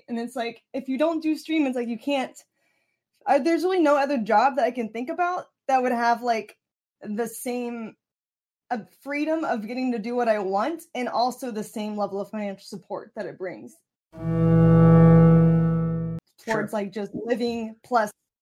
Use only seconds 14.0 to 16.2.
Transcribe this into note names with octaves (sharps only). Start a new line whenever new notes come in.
A#1 E3